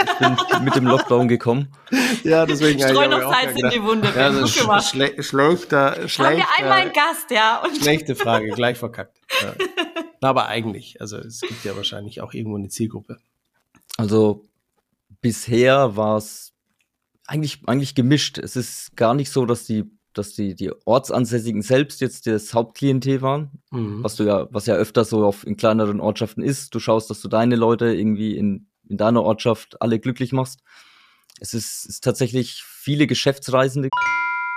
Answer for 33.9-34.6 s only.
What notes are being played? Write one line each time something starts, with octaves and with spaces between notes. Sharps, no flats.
B5 F6 C7 D7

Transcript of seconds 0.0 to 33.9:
ich bin mit dem Lockdown gekommen. ja, deswegen Streu noch auch Salz in die Wunde. Ja, ist gemacht. schle schlechter, Haben schlechter, wir einmal einen Gast, ja? Und schlechte Frage, gleich verkackt. Ja. Na, aber eigentlich, also es gibt ja wahrscheinlich auch irgendwo eine Zielgruppe. Also bisher war es eigentlich, eigentlich gemischt. Es ist gar nicht so, dass die, dass die, die Ortsansässigen selbst jetzt das Hauptklientel waren, mhm. was du ja, was ja öfter so auf, in kleineren Ortschaften ist. Du schaust, dass du deine Leute irgendwie in, in deiner Ortschaft alle glücklich machst. Es ist, ist tatsächlich viele Geschäftsreisende